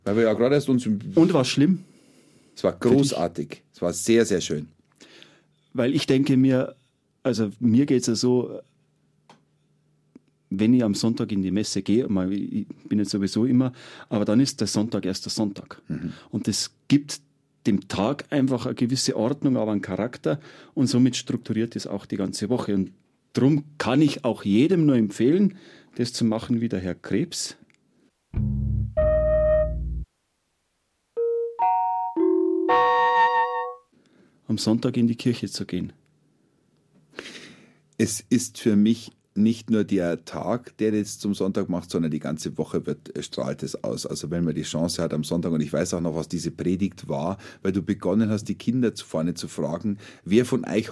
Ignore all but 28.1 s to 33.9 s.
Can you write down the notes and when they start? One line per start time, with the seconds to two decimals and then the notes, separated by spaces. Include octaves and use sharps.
28.34 C2 G#2
28.97 A#1 D#2 D#5
31.17 A#4
31.59 F#5 A#5
32.16 E4 F#4
32.69 B4 F#5 A#5 C#6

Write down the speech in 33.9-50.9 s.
am Sonntag in die Kirche zu gehen. Es ist für mich nicht nur der Tag, der jetzt zum Sonntag macht, sondern die ganze Woche wird, äh, strahlt es aus. Also wenn man die Chance hat am Sonntag, und ich weiß auch noch, was diese Predigt war, weil du begonnen hast, die Kinder zu vorne zu fragen, wer von euch